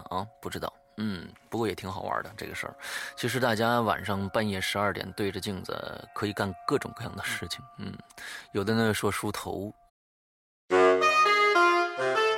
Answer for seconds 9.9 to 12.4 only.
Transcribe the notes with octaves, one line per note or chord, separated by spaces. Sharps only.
F#2
D#5
G#4
F4
C3
A4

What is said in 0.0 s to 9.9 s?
啊，不知道。嗯，不过也挺好玩的这个事儿。其实大家晚上半夜十二点对着镜子可以干各种各样的事情。嗯，有的呢说梳头。